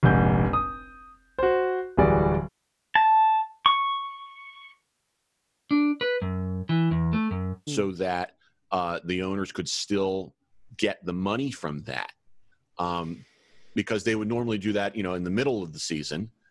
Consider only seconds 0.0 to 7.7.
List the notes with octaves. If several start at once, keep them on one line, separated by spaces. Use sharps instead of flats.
F1 A#1 G#2 G6
D#6
F#4 C5
D1 E3 G3 F#4 G#4 D5
A5
C#6
D4
B4
F#2
E3
E2
A3
F#2